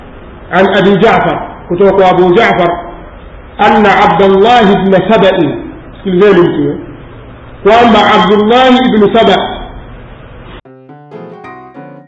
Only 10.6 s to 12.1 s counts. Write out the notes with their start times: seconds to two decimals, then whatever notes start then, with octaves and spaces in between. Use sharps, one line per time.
10.65 C3
10.89 D3
11.11 B2 E3 F3 A3 G#4
11.30 G#3 F#4 G5
11.44 C2 F#4 C6 D#6 A#6 D7
11.74 D3 F3 B3 C#4